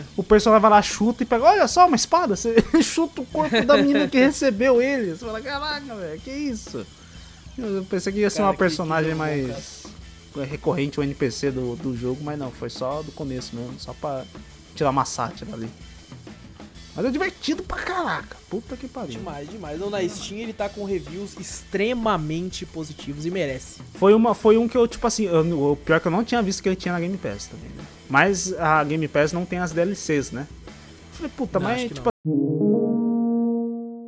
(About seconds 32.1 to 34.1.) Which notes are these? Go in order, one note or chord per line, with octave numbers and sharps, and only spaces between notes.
D#3
C#3
D#3
G#3
A#3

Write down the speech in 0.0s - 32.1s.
O personagem vai lá, chuta e pega, olha só, uma espada. Você chuta o corpo da menina que recebeu ele. Você fala, caraca, velho, que isso? Eu pensei que ia ser Cara, uma que- personagem que bom, mais recorrente, o NPC do, do jogo, mas não, foi só do começo mesmo, só pra tirar uma sátira ali. Mas é divertido pra caraca. Puta que pariu. Demais, demais. Não, na Steam ele tá com reviews extremamente positivos e merece. Foi, uma, foi um que eu, tipo assim, eu- o pior que eu não tinha visto que ele tinha na Game Pass também, né? Mas a Game Pass não tem as DLCs, né? Eu Falei, puta, Não, mas tipo não.